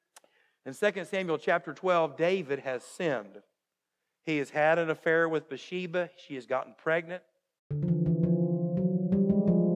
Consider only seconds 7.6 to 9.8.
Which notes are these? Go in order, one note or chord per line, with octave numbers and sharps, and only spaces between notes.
D3
F3
E3
E3
F3
F#3
G3
G#3
F3